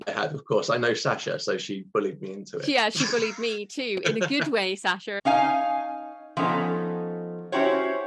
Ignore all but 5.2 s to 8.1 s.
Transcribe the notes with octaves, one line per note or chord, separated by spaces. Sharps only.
C#4 D#4 F5 G#5
F3 B3 C#4 D#4 A4
C#4 E4 F#4 G4 C5 C#5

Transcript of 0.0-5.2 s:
I have, of course. I know Sacha, so she bullied me into it. Yeah, she bullied me too, in a good way, Sacha.